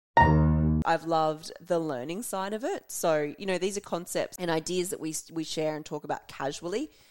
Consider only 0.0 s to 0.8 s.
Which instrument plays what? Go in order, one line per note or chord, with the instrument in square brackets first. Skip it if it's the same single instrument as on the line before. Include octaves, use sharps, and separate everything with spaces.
[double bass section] D#2 [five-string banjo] A#5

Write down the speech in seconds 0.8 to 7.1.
I've loved the learning side of it. So, you know, these are concepts and ideas that we, we share and talk about casually.